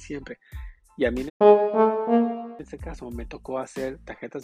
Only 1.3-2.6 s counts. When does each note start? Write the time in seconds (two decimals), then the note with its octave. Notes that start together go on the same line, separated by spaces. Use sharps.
1.41 G#3
1.75 A3
2.08 A#3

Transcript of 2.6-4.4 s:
este caso me tocó hacer tarjetas